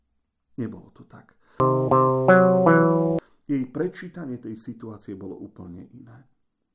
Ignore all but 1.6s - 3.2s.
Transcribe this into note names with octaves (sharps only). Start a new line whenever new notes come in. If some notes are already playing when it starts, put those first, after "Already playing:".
Already playing: C3 D#3
C3
F#3
E3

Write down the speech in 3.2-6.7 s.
Jej prečítanie tej situácie bolo úplne iné.